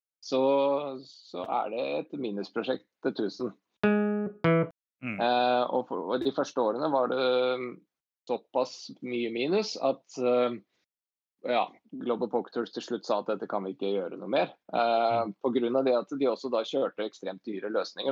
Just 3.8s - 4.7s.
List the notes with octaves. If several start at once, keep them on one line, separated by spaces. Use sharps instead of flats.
G#3
E3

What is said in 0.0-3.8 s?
så, så er det et minusprosjekt til 1000.